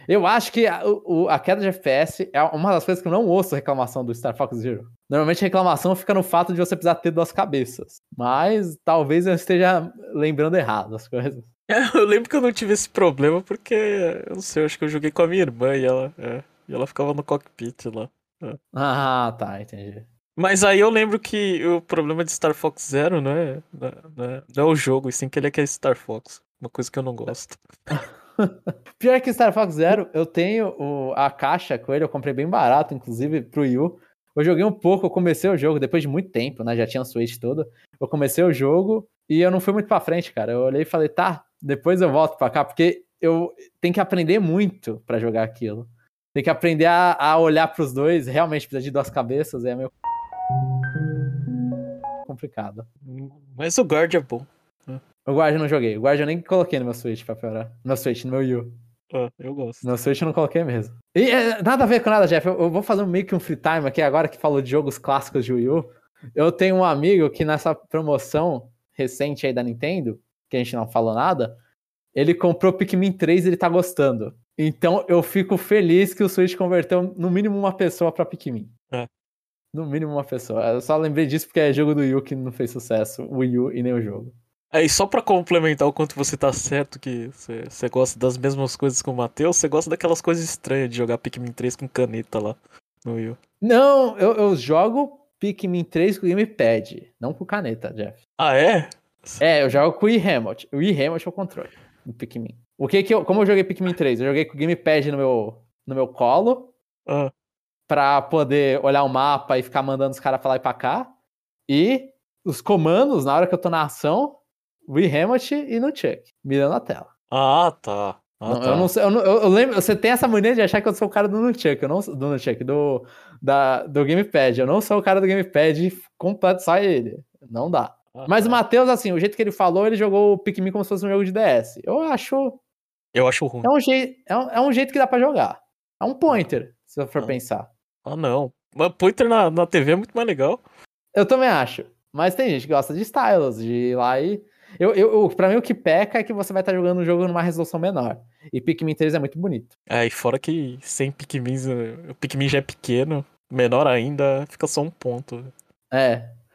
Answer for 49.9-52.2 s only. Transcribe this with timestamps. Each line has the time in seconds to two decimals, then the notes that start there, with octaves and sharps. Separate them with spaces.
50.04 A#5
50.33 F#5
50.50 C3
50.62 C3
50.83 G6
50.95 D#3
51.16 C3
51.48 B3
51.72 C#5
52.04 G#5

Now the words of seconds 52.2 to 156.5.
complicado. Mas o Guard é bom. O Guardian eu não joguei, o Guardian eu nem coloquei no meu Switch pra piorar. No meu Switch, no meu Yu. Ah, eu gosto. No Switch eu não coloquei mesmo. E é, nada a ver com nada, Jeff. Eu, eu vou fazer um meio que um free time aqui agora que falou de jogos clássicos de Wii U. Eu tenho um amigo que nessa promoção recente aí da Nintendo, que a gente não falou nada, ele comprou Pikmin 3 e ele tá gostando. Então eu fico feliz que o Switch converteu no mínimo uma pessoa pra Pikmin. É. No mínimo uma pessoa. Eu só lembrei disso porque é jogo do Wii U que não fez sucesso, o Wii U e nem o jogo. É, e só pra complementar o quanto você tá certo que você, gosta das mesmas coisas que o Matheus, você gosta daquelas coisas estranhas de jogar Pikmin 3 com caneta lá no Wii. Não, eu, eu jogo Pikmin 3 com gamepad, não com caneta, Jeff. Ah, é? É, eu jogo com o Remote. O Remote é o controle do Pikmin. O que que eu, como eu joguei Pikmin 3? Eu joguei com o gamepad no meu, no meu colo Ah, pra poder olhar o mapa e ficar mandando os caras pra lá e pra cá. E os comandos, na hora que eu tô na ação, Wii Remote e no Chuck, mirando a tela. ah tá. Ah, Não, tá. Eu não sei, eu, não- eu- lembro, você tem essa mania de achar que eu sou o cara do Nunchuck, eu não sou- do Nunchuck, do, da, do Gamepad. Eu não sou o cara do Gamepad completo, só ele. Não dá. Ah, Mas tá. o Matheus, assim, o jeito que ele falou, ele jogou o Pikmin como se fosse um jogo de DS. Eu acho. Eu acho ruim. É um, jei, é um, é um jeito que dá pra jogar. É um pointer, se eu for Ah. pensar. Ah, não. Mas Pointer na, na TV é muito mais legal. Eu também acho. Mas tem gente que gosta de stylus, de ir lá e. Eu, eu, pra mim, o que peca é que você vai estar jogando um jogo numa resolução menor. E Pikmin 3 é muito bonito. É, e fora que sem Pikmins, eh, o Pikmin já é pequeno, menor ainda, fica só um ponto. É.